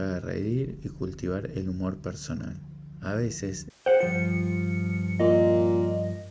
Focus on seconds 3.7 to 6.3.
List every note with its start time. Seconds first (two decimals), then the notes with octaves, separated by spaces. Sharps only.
3.86 G#4 C5 F#5 G5
4.01 G2 F3 F4 C#7
5.20 A#2 D#5